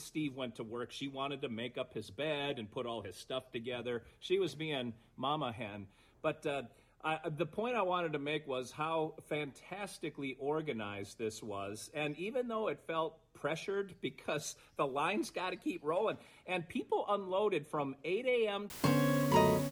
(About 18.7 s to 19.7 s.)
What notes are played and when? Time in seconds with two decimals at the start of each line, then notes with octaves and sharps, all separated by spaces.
18.84 D3 B3 C#4 C5 C#5
19.32 C#2 F#2 A3 D#5 A#5 B5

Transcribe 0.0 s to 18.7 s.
Steve went to work. She wanted to make up his bed and put all his stuff together. She was being mama hen. But uh, I, the point I wanted to make was how fantastically organized this was. And even though it felt pressured because the lines got to keep rolling, and people unloaded from 8 a.m.